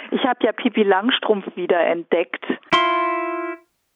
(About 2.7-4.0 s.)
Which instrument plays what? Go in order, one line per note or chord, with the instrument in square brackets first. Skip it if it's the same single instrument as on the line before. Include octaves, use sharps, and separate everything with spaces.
[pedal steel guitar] E4 F4 C6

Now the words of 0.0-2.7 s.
Ich habe ja Pipi Langstrumpf wieder entdeckt.